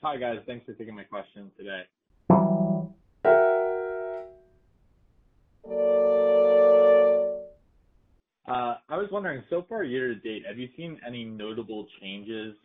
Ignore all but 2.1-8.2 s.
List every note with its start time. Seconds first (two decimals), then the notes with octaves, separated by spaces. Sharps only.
2.30 E3 F#3 G3
3.25 F#4 A#4 E5 F#5 G5
5.65 F#3 A#3 A4 D5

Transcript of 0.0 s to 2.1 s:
Hi, guys. Thanks for taking my question today.